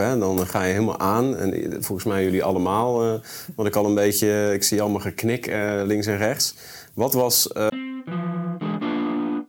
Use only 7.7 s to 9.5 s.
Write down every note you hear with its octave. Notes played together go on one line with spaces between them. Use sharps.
C4
E3 F3
D3 E3 G#3 G#4
A#3 B3 D4 F4 B4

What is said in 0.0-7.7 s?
Hè? Dan ga je helemaal aan. En volgens mij jullie allemaal. Uh, want ik al een beetje, ik zie allemaal geknik uh, links en rechts. Wat was